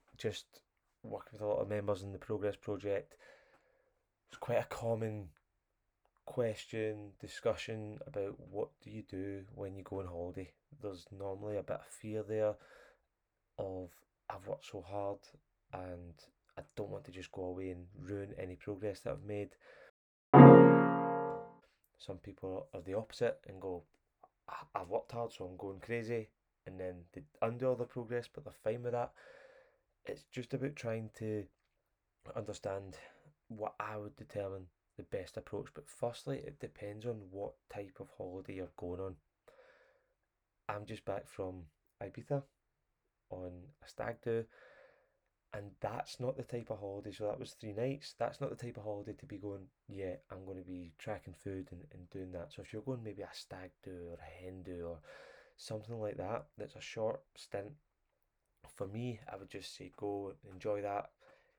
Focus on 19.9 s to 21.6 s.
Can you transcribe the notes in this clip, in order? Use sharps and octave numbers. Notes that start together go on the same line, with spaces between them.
C#3 F3 A#3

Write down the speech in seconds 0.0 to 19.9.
just working with a lot of members in the Progress Project, it's quite a common question, discussion about what do you do when you go on holiday. There's normally a bit of fear there of I've worked so hard and I don't want to just go away and ruin any progress that I've made.